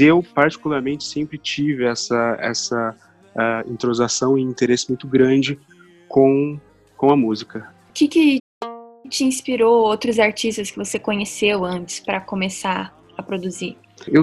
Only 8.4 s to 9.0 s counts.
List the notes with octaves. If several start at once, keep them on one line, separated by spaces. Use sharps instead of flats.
A#3